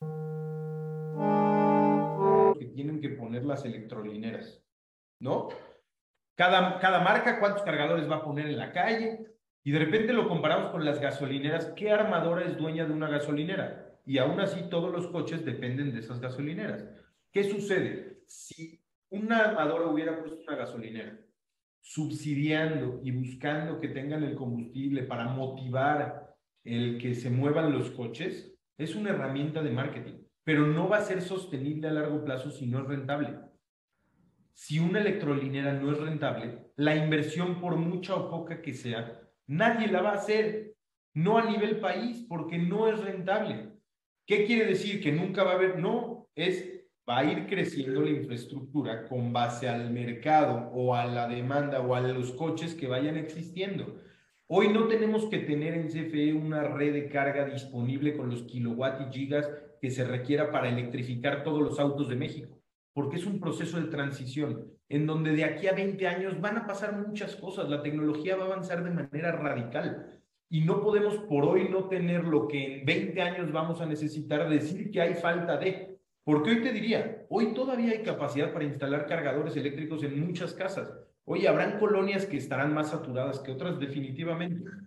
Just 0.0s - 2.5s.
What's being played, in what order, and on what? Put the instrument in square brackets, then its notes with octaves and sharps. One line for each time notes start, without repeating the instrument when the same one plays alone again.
[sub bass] D#3
[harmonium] G#3 D4
A2 G3